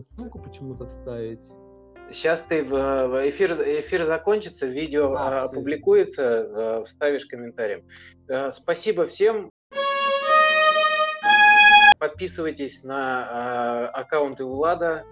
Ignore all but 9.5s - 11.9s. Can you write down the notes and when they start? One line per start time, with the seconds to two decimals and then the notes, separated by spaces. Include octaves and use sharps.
9.74 C#5
10.26 D#5
11.27 G#5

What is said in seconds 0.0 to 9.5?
ссылку почему-то вставить. Сейчас ты в эфир, эфир закончится, видео а, опубликуется, э, вставишь комментарием. Э, спасибо всем.